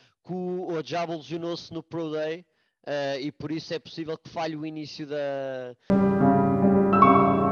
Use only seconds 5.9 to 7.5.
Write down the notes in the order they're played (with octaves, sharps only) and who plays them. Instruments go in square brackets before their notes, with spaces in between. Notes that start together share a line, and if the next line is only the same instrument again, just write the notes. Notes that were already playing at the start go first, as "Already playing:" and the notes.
Already playing: [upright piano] C#3 G3
C#3
G3
E6
C#3 C#6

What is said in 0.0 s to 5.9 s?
que o Ojabo lesionou-se no Pro Day uh, e por isso é possível que falhe o início da,